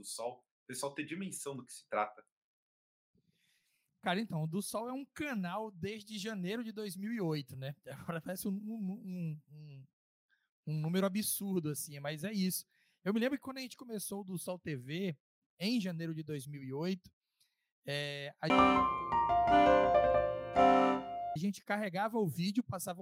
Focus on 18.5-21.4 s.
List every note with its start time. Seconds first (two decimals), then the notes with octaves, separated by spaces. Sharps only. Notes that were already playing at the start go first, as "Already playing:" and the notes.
Already playing: D3 G3 C4
18.58 D6
18.76 C6
19.12 A#5
19.29 F5
19.47 C3 G3 D4 F5
19.66 C5
19.84 F5
19.94 D5
20.04 C5
20.14 D5
20.56 D3 G3 C4 F5